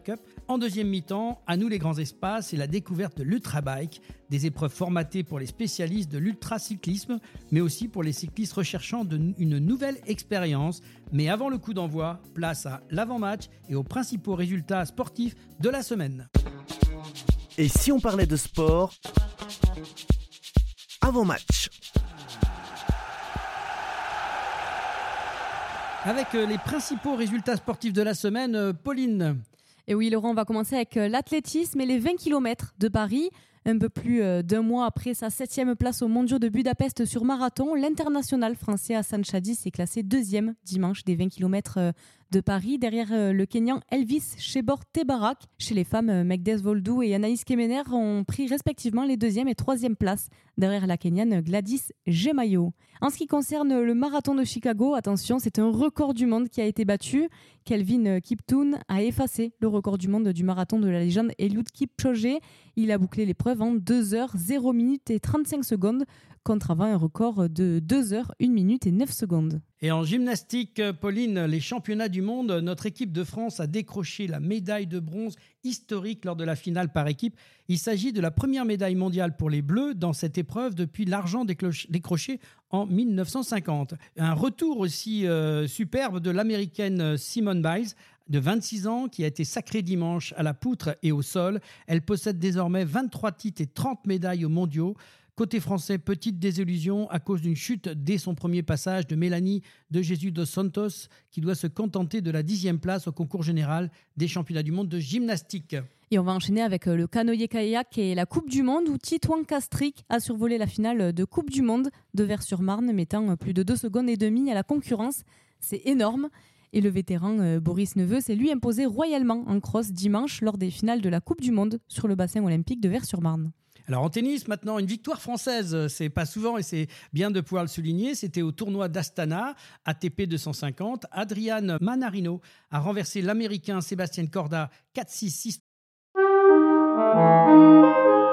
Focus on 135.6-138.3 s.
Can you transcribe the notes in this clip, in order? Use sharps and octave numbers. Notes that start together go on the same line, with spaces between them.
G4
D#4
A3
E3
D#4
C5
G#4